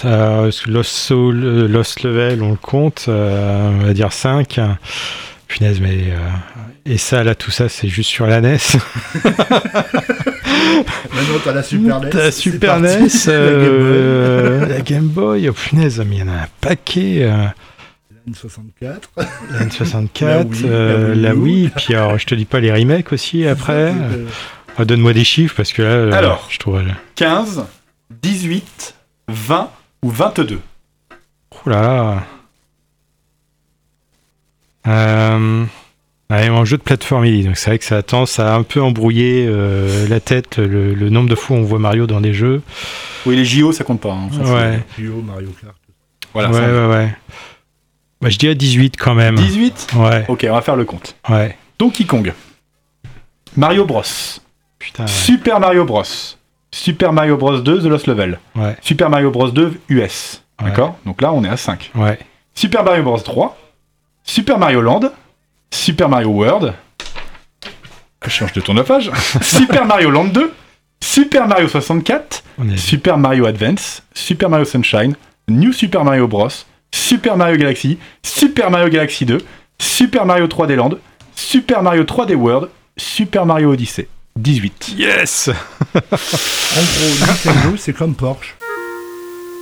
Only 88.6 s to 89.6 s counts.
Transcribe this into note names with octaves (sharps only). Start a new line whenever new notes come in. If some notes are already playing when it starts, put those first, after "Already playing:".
Already playing: A#4
G#4
F4